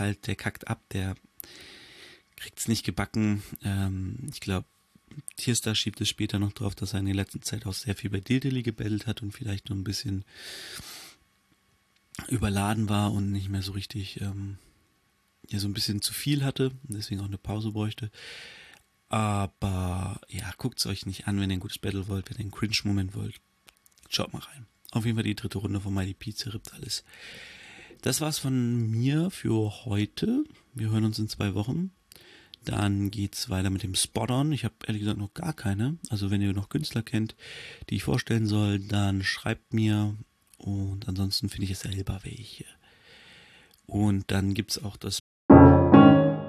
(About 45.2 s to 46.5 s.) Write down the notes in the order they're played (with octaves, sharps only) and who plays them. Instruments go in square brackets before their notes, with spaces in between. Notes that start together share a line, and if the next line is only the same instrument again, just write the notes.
[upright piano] F1 F2 C#3 F3 C#4
G#2 D#3 C#4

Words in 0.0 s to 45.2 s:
halt, der kackt ab, der kriegt's nicht gebacken. Ähm, ich glaube, Tierstar schiebt es später noch drauf, dass er in der letzten Zeit auch sehr viel bei Dildeli gebellt hat und vielleicht nur ein bisschen überladen war und nicht mehr so richtig, ähm, ja, so ein bisschen zu viel hatte und deswegen auch eine Pause bräuchte. Aber ja, guckt's euch nicht an, wenn ihr ein gutes Battle wollt, wenn ihr einen Cringe-Moment wollt. Schaut mal rein. Auf jeden Fall die dritte Runde von Pizza rippt alles. Das war's von mir für heute. Wir hören uns in zwei Wochen. Dann geht's weiter mit dem Spot-On. Ich habe ehrlich gesagt noch gar keine. Also wenn ihr noch Künstler kennt, die ich vorstellen soll, dann schreibt mir. Und ansonsten finde ich es selber welche. Und dann gibt's auch das